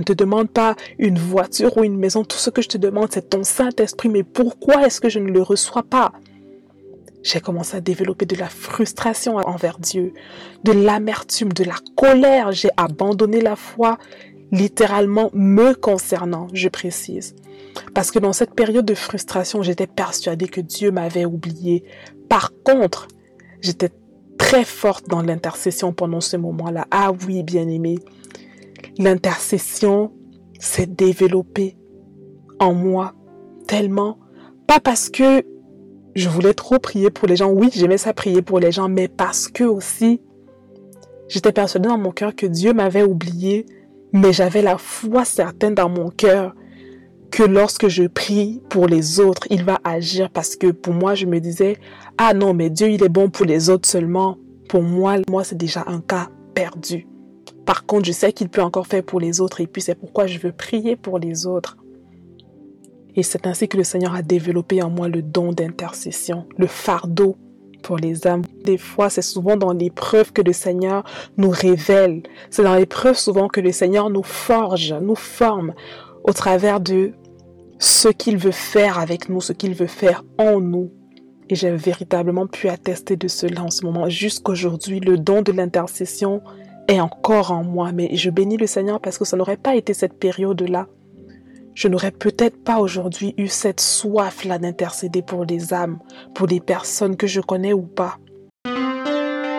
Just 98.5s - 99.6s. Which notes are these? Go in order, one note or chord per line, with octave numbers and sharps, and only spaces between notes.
B3
C4
D4
C4